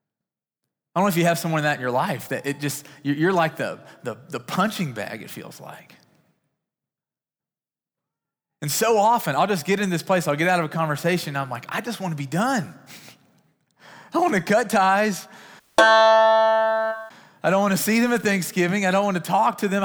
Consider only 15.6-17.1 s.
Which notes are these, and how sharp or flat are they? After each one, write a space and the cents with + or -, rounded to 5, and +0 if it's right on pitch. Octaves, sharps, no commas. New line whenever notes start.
A3 +10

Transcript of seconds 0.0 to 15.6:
I don't know if you have someone that in your life that it just, you're like the, the, the punching bag, it feels like. And so often, I'll just get in this place, I'll get out of a conversation, I'm like, I just want to be done. I want to cut ties.